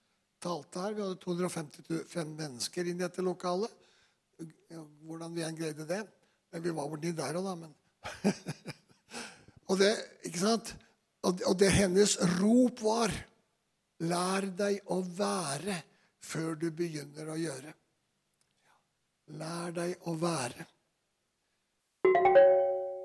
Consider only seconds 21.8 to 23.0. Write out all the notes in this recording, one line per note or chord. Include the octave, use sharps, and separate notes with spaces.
F#4
F5
G5
C#5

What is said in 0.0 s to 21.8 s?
talte her. Vi hadde 255 mennesker inn i dette lokalet. Hvordan vi enn greide det. Men vi var borti der òg, da. Men og, det, ikke sant? Og, og det hennes rop var Lær deg å være før du begynner å gjøre. Lær deg å være.